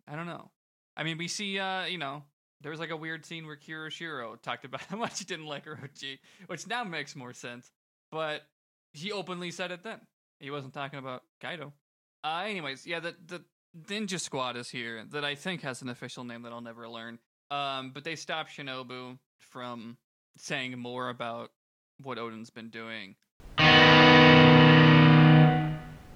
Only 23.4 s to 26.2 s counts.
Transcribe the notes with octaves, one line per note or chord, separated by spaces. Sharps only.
D#3 B3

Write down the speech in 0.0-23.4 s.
I don't know. I mean, we see, uh, you know, there was like a weird scene where Kyoshiro talked about how much he didn't like Orochi, which now makes more sense. But he openly said it then. He wasn't talking about Kaido. Uh, anyways, yeah, the the Ninja Squad is here that I think has an official name that I'll never learn. Um, but they stopped Shinobu from saying more about what Oden's been doing.